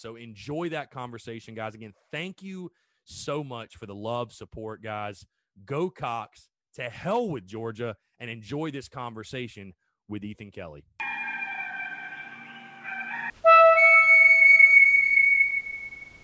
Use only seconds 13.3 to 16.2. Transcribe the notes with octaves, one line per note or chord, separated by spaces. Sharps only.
E5
C#7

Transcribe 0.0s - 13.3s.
So enjoy that conversation, guys. Again, thank you so much for the love, support, guys. Go Cox to hell with Georgia and enjoy this conversation with Ethan Kelley.